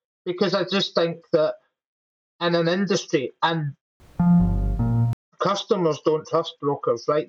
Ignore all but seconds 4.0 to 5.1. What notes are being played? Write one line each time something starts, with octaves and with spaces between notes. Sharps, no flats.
F3
G1
A#2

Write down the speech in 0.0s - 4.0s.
Because I just think that in an industry, and